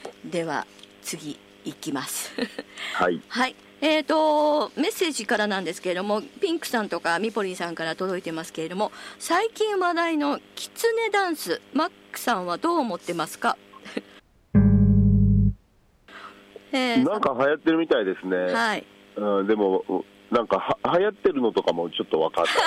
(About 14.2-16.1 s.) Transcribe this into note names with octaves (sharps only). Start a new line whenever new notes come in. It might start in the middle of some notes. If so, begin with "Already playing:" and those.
G#1 G3 G#3